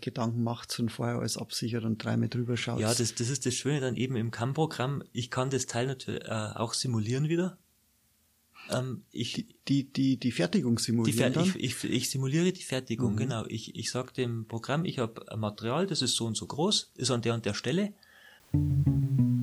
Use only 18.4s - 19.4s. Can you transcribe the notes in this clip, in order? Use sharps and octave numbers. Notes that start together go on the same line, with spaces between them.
F2 D3 D4
C#3
D2 C#3 C#4
C3
B2 B3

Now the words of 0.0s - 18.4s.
Gedanken macht und vorher alles absichert und dreimal drüber schaut. Ja, das, das ist das Schöne dann eben im CAM-Programm. Ich kann das Teil natürlich äh, auch simulieren wieder. Ähm, ich, die, die, die Fertigung simulieren die Fer ich, ich, ich simuliere die Fertigung, mhm. genau. Ich, ich sage dem Programm, ich habe ein Material, das ist so und so groß, ist an der und der Stelle.